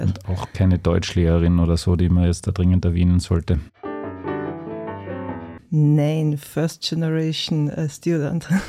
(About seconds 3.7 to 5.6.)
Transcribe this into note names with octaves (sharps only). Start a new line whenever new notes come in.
A3 D4 G4
F#2
D3 G3 D4 F#4
E3
A3 E4
G2
F#3 C4
E2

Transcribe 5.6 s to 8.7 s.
Nein, First Generation uh, Student.